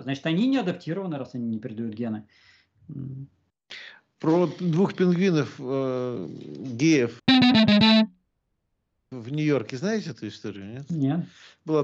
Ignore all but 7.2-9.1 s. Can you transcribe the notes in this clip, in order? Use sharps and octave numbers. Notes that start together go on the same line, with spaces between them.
C4
B3
A3
G#3
A3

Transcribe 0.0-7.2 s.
значит, они не адаптированы, раз они не передают гены. Про двух пингвинов э, геев